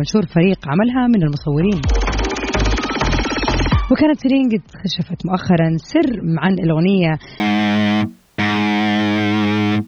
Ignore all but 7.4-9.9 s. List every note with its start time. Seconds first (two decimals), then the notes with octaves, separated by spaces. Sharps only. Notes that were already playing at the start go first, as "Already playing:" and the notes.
Already playing: G#2
8.39 G#2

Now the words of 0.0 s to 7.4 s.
منشور فريق عملها من المصورين. وكانت سيلين قد كشفت مؤخرا سر عن الأغنية